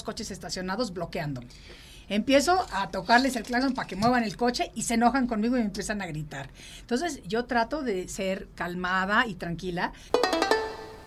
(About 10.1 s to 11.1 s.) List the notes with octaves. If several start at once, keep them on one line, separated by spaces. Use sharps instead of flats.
B4
F#4
E4
G4
A4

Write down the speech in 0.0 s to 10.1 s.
coches estacionados bloqueándome. Empiezo a tocarles el claxon para que muevan el coche y se enojan conmigo y me empiezan a gritar. Entonces yo trato de ser calmada y tranquila,